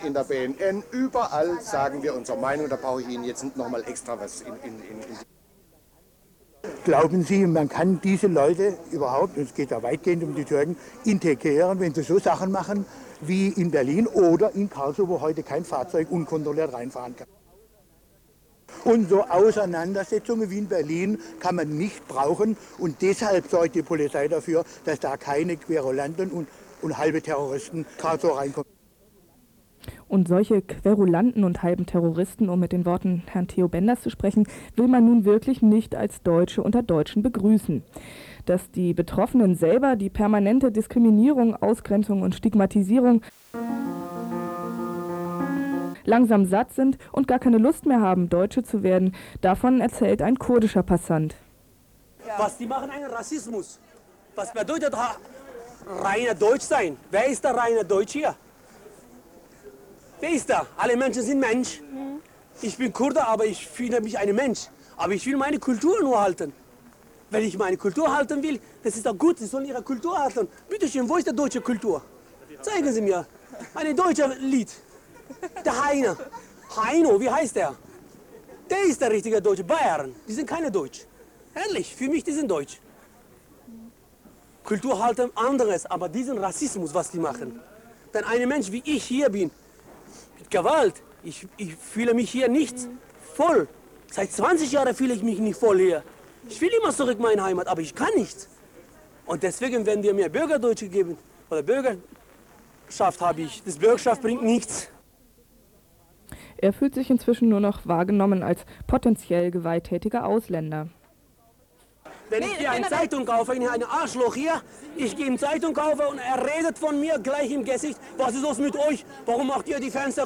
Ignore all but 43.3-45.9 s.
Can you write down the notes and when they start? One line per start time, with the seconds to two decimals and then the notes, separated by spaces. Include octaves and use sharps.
43.54 A#3
43.69 C#4
43.85 F3
44.01 F3
44.16 A#3
44.31 F3
44.47 F3
44.63 A#3
44.78 F3
44.93 F3
45.09 F3
45.25 F3
45.40 C#4
45.56 C#4
45.72 F3